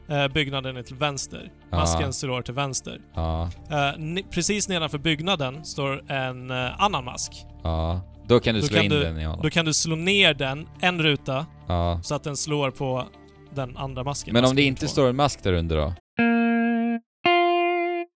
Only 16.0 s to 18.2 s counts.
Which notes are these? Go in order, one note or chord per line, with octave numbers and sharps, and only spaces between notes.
A#3
F4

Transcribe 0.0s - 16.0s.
byggnaden är till vänster. Masken slår till vänster. Ja. Eh, precis nedanför byggnaden står en eh, annan mask. Ja. Då kan du Då slå kan in du- den i honom. Då kan du slå ner den en ruta Ja. så att den slår på den andra masken. Men om det inte två. står en mask där under då?